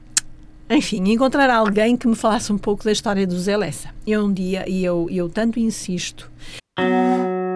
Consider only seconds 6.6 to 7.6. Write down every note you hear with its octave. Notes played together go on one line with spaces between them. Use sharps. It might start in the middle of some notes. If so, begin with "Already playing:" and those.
F#3 B3 C#4